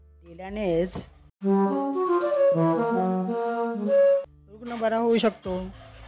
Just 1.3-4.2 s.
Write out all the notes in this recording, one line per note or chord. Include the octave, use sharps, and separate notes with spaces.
G3
C#4
F#4
F4
D5
C#5
E3
A#3
F#3
A#3
G#3
C#5